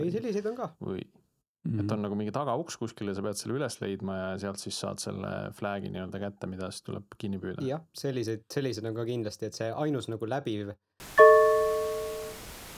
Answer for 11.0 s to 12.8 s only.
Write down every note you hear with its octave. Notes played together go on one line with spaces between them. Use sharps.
A4 D#5 C#6 A6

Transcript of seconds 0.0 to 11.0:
ei, selliseid on ka. või Mhm. et on nagu mingi tagauks kuskil ja sa pead selle üles leidma ja sealt siis saad selle flag'i nii-öelda kätte, mida siis tuleb kinni püüda. jah, selliseid, sellised on ka kindlasti, et see ainus nagu läbiv,